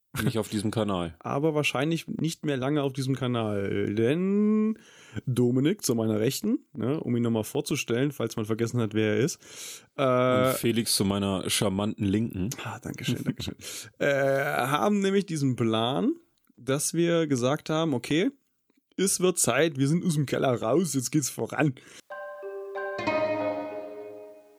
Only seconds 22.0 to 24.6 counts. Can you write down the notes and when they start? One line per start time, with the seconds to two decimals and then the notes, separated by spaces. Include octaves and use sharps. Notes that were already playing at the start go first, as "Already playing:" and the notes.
22.10 D5 G5 C6 G6
22.43 G4
22.75 D5 G5 C6 G6
22.98 F4
23.07 D#4 G#4
23.40 C5 F5 G#5
23.72 G#4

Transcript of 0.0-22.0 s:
Nicht auf diesem Kanal. aber wahrscheinlich nicht mehr lange auf diesem Kanal. Denn Dominik zu meiner Rechten, ne, um ihn nochmal vorzustellen, falls man vergessen hat, wer er ist. Äh, Felix zu meiner charmanten Linken. ah, Dankeschön, Dankeschön. äh, haben nämlich diesen Plan, dass wir gesagt haben, okay, es wird Zeit, wir sind aus dem Keller raus, jetzt geht's voran.